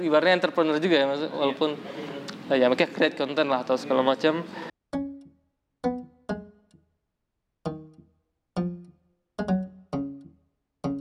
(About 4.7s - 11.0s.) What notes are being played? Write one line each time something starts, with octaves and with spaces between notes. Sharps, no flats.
C#4
B3
G#3
D#3
F3
G#3
F#3
C#3
C#3